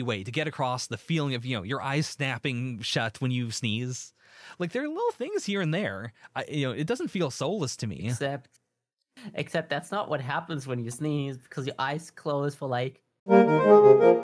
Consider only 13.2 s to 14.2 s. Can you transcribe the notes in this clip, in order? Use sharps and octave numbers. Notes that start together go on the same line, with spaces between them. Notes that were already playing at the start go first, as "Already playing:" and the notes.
G3 A#3 A#4
D#3 A#4
C5
G#3
G#4
C3 G#4
F3 A#3 A#4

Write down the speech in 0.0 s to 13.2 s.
way to get across the feeling of, you know, your eyes snapping shut when you sneeze. Like, there are little things here and there. I, you know, it doesn't feel soulless to me. Except, except that's not what happens when you sneeze because your eyes close for like